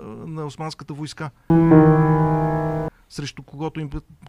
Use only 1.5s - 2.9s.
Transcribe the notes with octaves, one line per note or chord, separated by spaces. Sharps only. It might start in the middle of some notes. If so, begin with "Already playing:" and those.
Already playing: E3
D#3